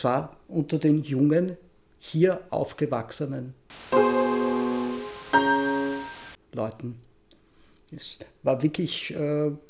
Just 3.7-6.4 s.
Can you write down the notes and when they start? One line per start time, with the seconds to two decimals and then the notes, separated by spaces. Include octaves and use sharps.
3.92 B2 G#4 C5
5.33 C#3 A#5 G6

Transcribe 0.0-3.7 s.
zwar unter den jungen, hier aufgewachsenen